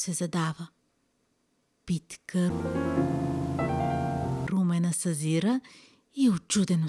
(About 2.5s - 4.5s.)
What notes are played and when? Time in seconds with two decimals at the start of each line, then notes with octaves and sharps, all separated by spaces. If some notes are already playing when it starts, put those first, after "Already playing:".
Already playing: F2 E3 A#3
2.60 A#4
2.65 C5
2.75 C#4
2.85 E4
2.96 F1 F2 C#3 E3 F4
3.59 E2 C#3 F3 A#3 E5
3.69 G5
3.80 F5
3.90 G5
4.21 C2 C3 F3 A#3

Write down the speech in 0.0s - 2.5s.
се задава. Питка